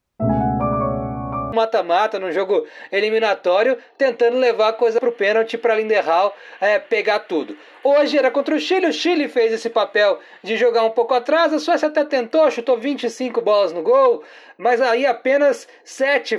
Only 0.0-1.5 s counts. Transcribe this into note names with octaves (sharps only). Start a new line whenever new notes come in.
C#2 B2 A3 E5
G#5
F#5
D5 D6
D6
C#5 C#6
D6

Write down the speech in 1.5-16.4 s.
mata-mata, no jogo eliminatório, tentando levar a coisa para o pênalti para Linderhal é, pegar tudo. Hoje era contra o Chile, o Chile fez esse papel de jogar um pouco atrás, a Suécia até tentou, chutou 25 bolas no gol, mas aí apenas 7